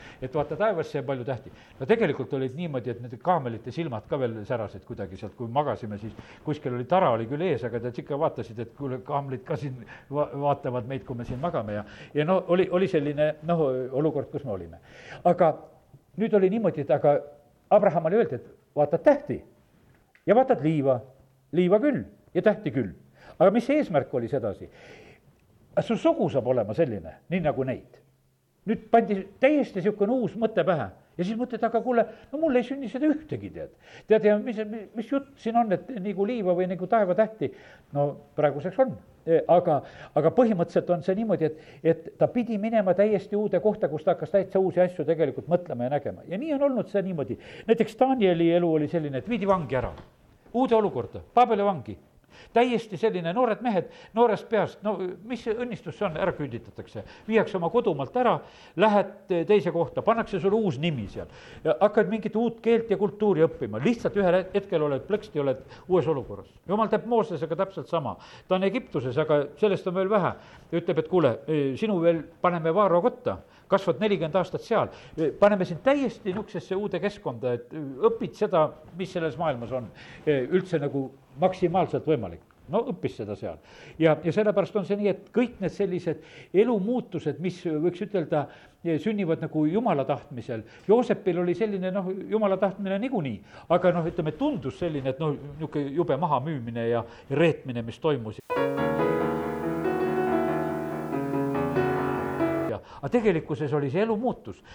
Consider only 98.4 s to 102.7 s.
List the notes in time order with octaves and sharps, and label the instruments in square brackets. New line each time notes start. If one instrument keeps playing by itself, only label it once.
[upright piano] B4
C#3 A#4 C#5
D#2 A#4 C#5
E3 G#4 B4
D#2
D#2
E3
D#2 F#4
F#4
D#2
F#4
D#2
E4
D#2
D#2
D#2
C#3
C#3
E2
F#1 F#4
F#1
F#1
F#1 E4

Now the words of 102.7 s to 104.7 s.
ja, aga tegelikkuses oli see elu muutus.